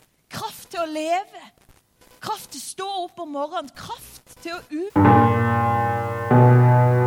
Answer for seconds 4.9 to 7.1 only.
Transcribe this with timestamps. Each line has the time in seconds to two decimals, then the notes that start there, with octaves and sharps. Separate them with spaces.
4.96 G2
5.05 A#2
6.31 B2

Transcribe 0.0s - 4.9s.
Kraft til å leve. Kraft til å stå opp om morgenen. Kraft til å